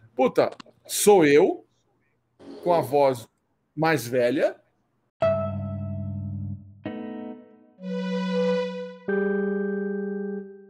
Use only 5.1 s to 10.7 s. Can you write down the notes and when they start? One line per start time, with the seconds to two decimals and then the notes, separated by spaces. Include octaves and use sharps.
5.22 C#2 G2 E5
6.86 A3 B3 D#4
7.80 F#3 B4
9.08 G3 G4 G#4 G6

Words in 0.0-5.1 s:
Puta, sou eu com a voz mais velha,